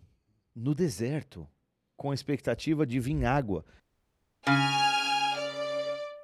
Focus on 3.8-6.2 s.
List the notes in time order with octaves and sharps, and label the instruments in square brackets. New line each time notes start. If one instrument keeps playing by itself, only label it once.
[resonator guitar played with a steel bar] C#3 [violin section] G#5 F6
[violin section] D5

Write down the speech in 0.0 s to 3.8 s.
no deserto com a expectativa de vir água?